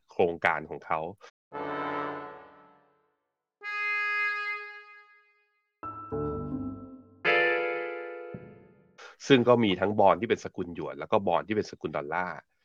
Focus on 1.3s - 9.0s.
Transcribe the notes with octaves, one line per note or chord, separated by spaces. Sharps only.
C#2 F#2 D3 A4 B4
G#4
E6
D2
G1
C4
F4 G#4 A4 B4 D5 F5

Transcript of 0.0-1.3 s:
โครงการของเขา